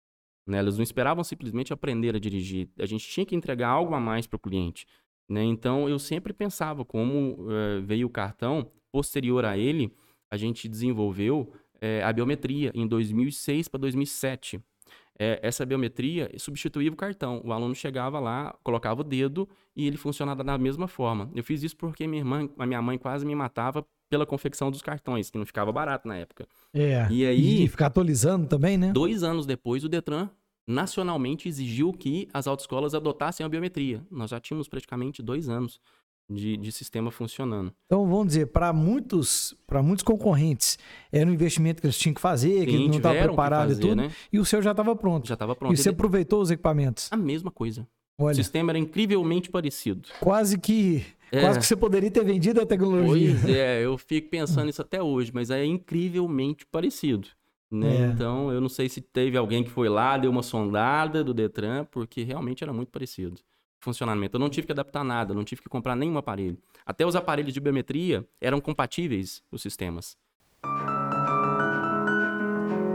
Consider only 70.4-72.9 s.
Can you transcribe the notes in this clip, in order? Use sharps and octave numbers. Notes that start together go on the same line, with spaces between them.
C#2 D6
C#2
E6
C#3
D2 E6
G#3 D6
D2 E6
A2 F#6
A2
E6
G#3
A2 F#6
G#3
G#3
E2
F#3